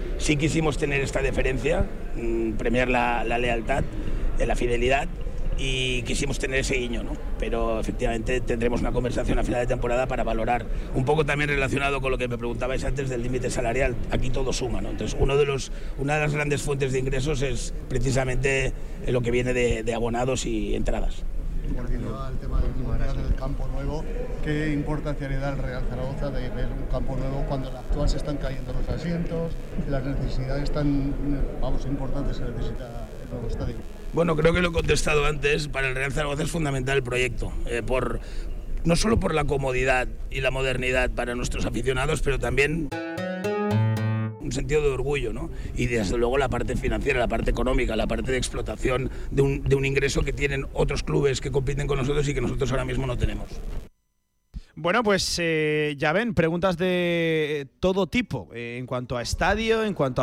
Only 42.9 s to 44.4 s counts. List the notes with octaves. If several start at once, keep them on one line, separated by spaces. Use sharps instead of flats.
E3
F#3
G#3
A2
A2